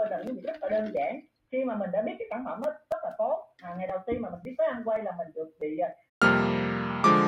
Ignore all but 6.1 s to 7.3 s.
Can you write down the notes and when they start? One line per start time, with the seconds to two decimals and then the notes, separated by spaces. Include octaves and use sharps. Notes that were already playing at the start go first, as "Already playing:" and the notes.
6.22 F2 C3 G3 A#3 F6
7.04 D3 F3 G#3 D6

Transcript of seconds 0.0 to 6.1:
quay là những việc rất là đơn giản. Khi mà mình đã biết cái sản phẩm nó rất là tốt à, ngày đầu tiên mà mình biết tới ăn quay là mình được bị à,